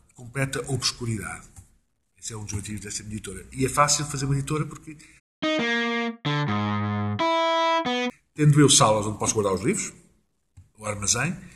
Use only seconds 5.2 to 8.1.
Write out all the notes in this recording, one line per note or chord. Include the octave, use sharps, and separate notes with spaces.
D#4
A#3
D3
G#2
E4
B3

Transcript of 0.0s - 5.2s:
completa obscuridade. Esse é um dos motivos dessa editora. E é fácil fazer uma editora porque,